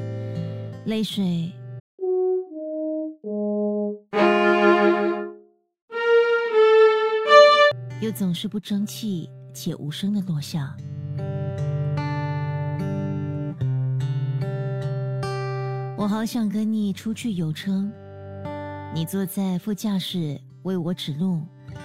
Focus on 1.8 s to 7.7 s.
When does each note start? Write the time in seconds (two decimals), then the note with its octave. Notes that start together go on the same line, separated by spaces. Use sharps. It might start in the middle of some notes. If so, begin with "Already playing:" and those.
2.01 F#4
2.49 D#4
3.25 G#3
4.13 G#3 F4
5.94 A#4
6.54 A4
7.28 D5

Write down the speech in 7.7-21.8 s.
又总是不争气且无声的落下。我好想跟你出去游车，你坐在副驾驶为我指路，